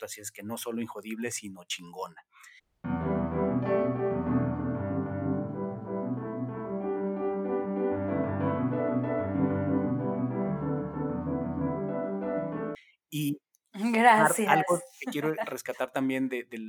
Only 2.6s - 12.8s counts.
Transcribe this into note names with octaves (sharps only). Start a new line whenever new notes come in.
E2
E3 G3 B3 E4
E2
E3 G3 B3 E4
B2
A3 G4 D5
B2
A3 G4 D5
E2
B2 A3 D4
E2
B2 A3 D4
G2
D3 G3 D4
G2
D3 G3 D4
A2
G3 E4 B4
A2
G3 E4 B4
B2
A3 E4
B2
A3
E4
G3
D4 G4
G3
D4 G4
G3
B3 D4 G4
G3
B3 D4 G4
G2
D3 A3 E4 B4
G2
D3 A3 E4 B4
B2
B3 D4 A4 E5
B2
B3 D4 A4 E5
G2
D3 G3 D4 B4
G2
D3 G3 D4 B4
B2
G3 B3 E4
B2
G3 B3 E4
D2
D3 B3 D4 A4
D2
D3 B3 D4 A4
E2
D3 B3 E4
E2
D3 B3 E4
G3
B3 D4 B4 E5
G3
B3 D4 B4 E5
E3
A3 D4 A4